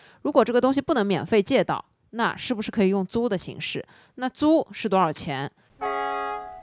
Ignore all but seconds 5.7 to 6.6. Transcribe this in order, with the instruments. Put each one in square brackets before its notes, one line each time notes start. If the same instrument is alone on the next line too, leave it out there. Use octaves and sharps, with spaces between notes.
[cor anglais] C#4 [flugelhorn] G#4 [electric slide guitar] E5 F#5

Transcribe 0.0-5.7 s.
如果这个东西不能免费借到，那是不是可以用租的形式？那租是多少钱？